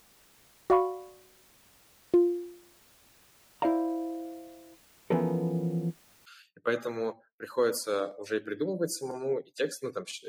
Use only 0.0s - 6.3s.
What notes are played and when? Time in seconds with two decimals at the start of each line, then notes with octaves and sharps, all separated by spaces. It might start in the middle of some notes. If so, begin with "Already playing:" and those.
0.70 F#4 D5 F5 B5 C#6
2.14 F4
3.62 E4 C5 D5 F5 A#5
5.10 E3 F3 B3 C#4 A4 A#4